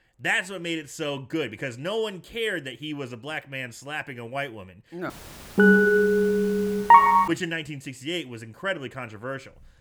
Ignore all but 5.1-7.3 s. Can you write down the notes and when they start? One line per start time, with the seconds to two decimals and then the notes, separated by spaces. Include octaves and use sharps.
5.58 G3 G#4 F#6
6.90 A#5 C#6